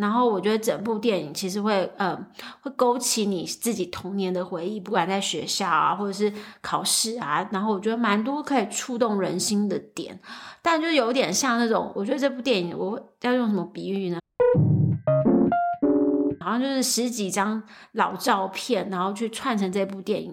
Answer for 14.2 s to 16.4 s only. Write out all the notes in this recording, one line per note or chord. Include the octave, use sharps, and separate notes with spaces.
A#4 B4
G#2 B2 D3 D#3 F#3
C#3 D#5
F#3 A3 A#3 C4 C#4 F4
F5
C#4 D4 F#4 G#4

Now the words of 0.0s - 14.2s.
然后我觉得整部电影其实会，呃，会勾起你自己童年的回忆，不管在学校啊，或者是考试啊。然后我觉得蛮多可以触动人心的点，但就有点像那种，我觉得这部电影我要用什么比喻呢？